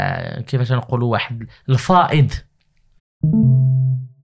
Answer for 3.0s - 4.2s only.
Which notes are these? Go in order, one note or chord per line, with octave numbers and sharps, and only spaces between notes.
D#3
A3
C3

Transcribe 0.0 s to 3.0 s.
كيفاش نقولوا واحد الفائض